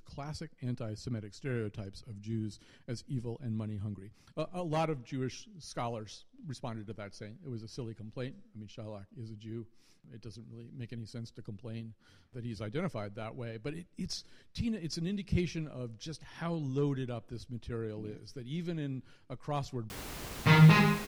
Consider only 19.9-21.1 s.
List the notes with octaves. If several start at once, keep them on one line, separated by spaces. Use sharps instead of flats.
D#3
G#3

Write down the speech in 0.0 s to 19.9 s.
classic anti Semitic stereotypes of Jews as evil and money hungry. A, a lot of Jewish scholars responded to that saying it was a silly complaint. I mean, Shylock is a Jew. It doesn't really make any sense to complain that he's identified that way. But it, it's, Tina, it's an indication of just how loaded up this material is. That even in a crossword